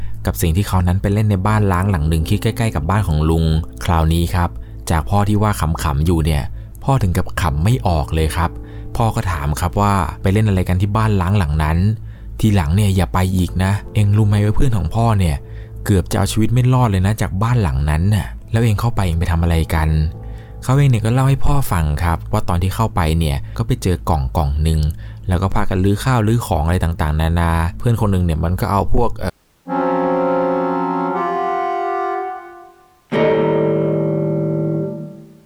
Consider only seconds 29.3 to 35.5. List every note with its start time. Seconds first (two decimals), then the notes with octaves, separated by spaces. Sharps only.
29.68 F3 F#3 C4 C#4
31.14 F4 G4 F#5
33.12 D#2 A2 G3 A4 D#5 A#5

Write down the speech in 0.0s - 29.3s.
กับสิ่งที่เขานั้นไปเล่นในบ้านล้างหลังหนึ่งที่ใกล้ๆ กับบ้านของลุงคราวนี้ครับจากพ่อที่ว่าขำๆอยู่เนี่ยพ่อถึงกับขำไม่ออกเลยครับพ่อก็ถามครับว่าไปเล่นอะไรกันที่บ้านล้างหลังนั้นทีหลังเนี่ยอย่าไปอีกนะ เองรู้ไหมว่าเพื่อนของพ่อเนี่ยเกือบจะเอาชีวิตไม่รอดเลยนะ จากบ้านหลังนั้นน่ะแล้วเองเข้าไปเองไปทำอะไรกันเขาเองเนี่ยก็เล่าให้พ่อฟังครับ ว่าตอนที่เข้าไปเนี่ยก็ไปเจอกล่องกล่องหนึ่งแล้วก็พากันรื้อข้าวรื้อของอะไรต่างๆ นานา เพื่อนคนหนึ่งเนี่ยมันก็เอาพวก